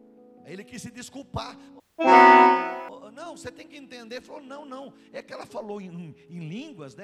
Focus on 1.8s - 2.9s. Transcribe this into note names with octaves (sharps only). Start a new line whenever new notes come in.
F#3 B3 C4 E4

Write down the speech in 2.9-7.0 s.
Não, você tem que entender. Ele falou: Não, não. É que ela falou em, em línguas, né?